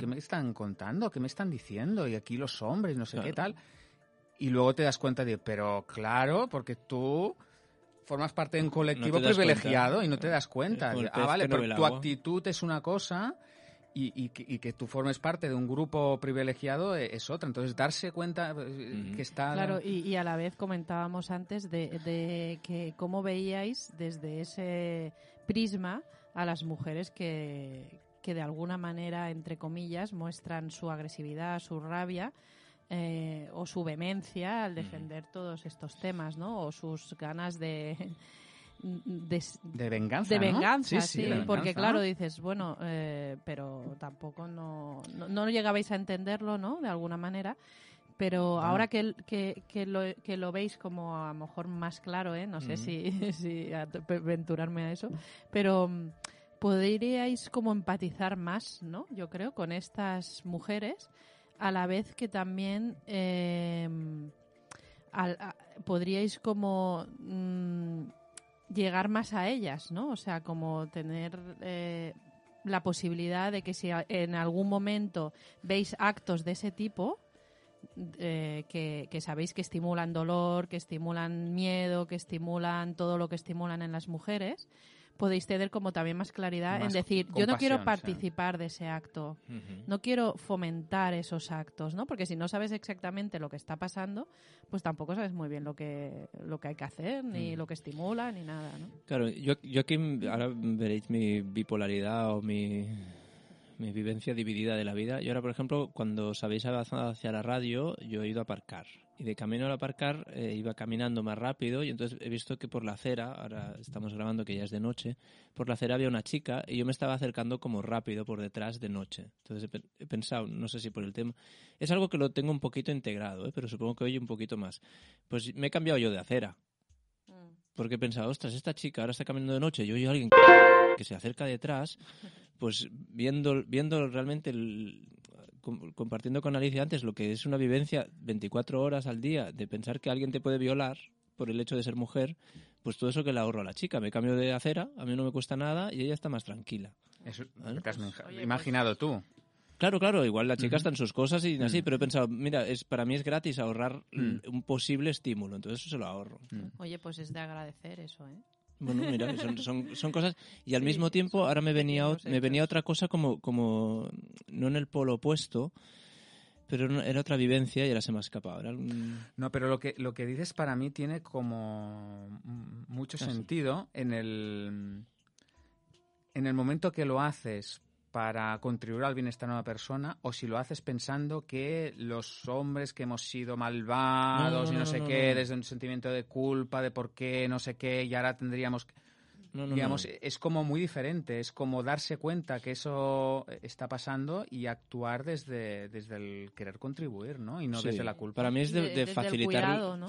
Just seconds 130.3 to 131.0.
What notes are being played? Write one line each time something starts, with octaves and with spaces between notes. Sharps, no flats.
C5
A#4
C5
F4